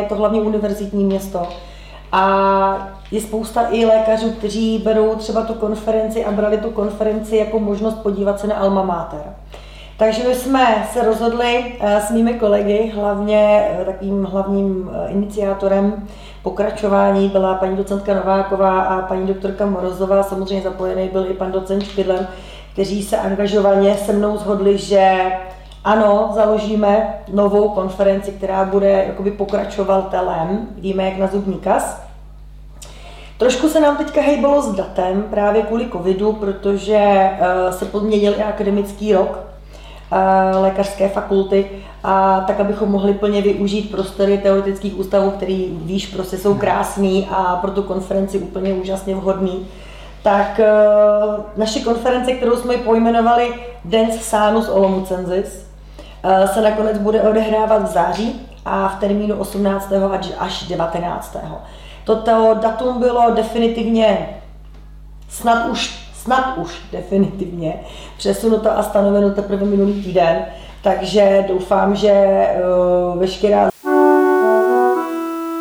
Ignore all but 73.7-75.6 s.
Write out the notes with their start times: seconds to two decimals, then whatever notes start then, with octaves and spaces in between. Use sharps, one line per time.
73.85 D4 F#4
74.41 A3
74.68 B3
74.96 E4